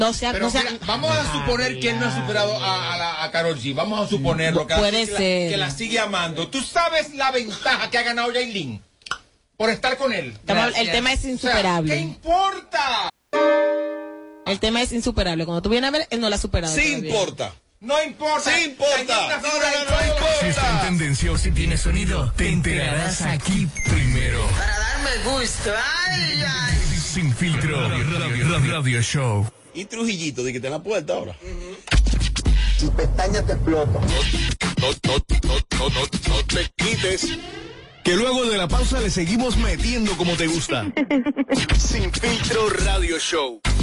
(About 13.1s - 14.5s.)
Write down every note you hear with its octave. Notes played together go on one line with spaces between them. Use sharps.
D#4 G#4 D5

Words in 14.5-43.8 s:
el tema es insuperable. Cuando tú vienes a ver, él no lo ha superado. Sí todavía. importa. No importa. Sí importa. No, no, no, no icónica. Si está en tendencia o si tiene sonido, te enterarás aquí primero. Para darme gusto. Ay, ay. Sin filtro, radio, radio- radio show. Y Trujillito, de que en la puerta ahora. Tu pestaña te explota. No, no, no, no, no, no te quites. Que luego de la pausa le seguimos metiendo como te gusta. Sin filtro radio show.